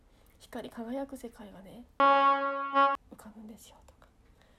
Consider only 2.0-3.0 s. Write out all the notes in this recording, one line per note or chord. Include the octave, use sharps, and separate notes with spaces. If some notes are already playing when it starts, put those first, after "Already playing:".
Already playing: C#4
C#4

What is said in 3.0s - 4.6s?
浮かぶんですよとか。